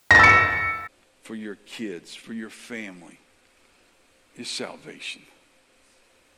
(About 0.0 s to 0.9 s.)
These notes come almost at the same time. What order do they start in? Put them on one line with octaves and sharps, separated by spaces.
A#6 A6 E6 C#7